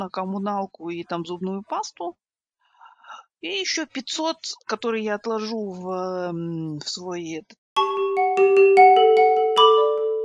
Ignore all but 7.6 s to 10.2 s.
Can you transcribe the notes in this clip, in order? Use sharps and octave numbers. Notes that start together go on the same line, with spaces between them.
G4 A5 C#6
G4
F#5
G4
G4
F#5
A4
F#5
A4
A4 B5 D6
D5
A4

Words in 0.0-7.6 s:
э, на коммуналку и там зубную пасту, и еще 500, которые я отложу в, эм, в свой этот